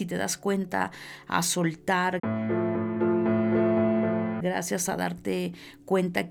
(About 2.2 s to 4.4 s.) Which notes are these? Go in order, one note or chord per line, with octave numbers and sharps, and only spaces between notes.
A2
F3 A3
A2
F3 A3
A2
F3 A3
A2
F3 A3